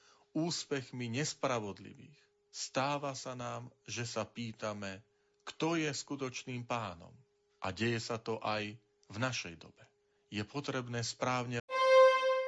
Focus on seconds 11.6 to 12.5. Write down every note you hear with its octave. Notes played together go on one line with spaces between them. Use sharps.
C5